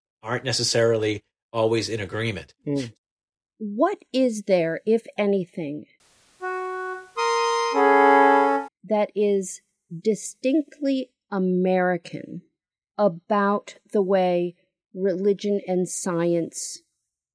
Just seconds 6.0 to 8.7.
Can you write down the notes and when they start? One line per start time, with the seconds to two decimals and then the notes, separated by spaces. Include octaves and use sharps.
6.42 F#4
7.17 A#4 C6 D#6
7.74 C#4 G#4 A4 F#5 B5